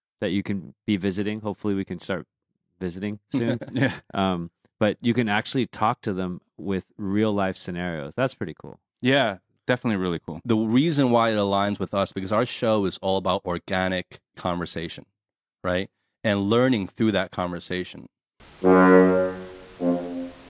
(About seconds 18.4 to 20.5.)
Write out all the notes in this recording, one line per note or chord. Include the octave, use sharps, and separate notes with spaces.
F#2
F2